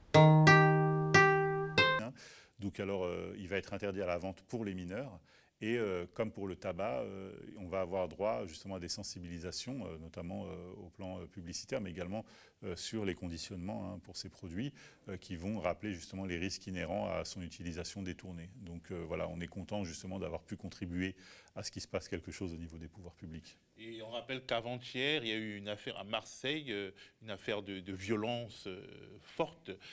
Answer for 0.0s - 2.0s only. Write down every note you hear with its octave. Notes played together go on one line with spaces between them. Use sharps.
D#3
G4
G4
C5